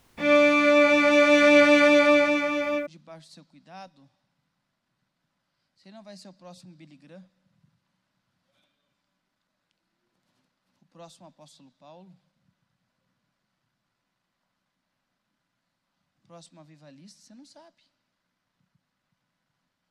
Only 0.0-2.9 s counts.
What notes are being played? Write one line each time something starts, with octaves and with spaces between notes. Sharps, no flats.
D4 D5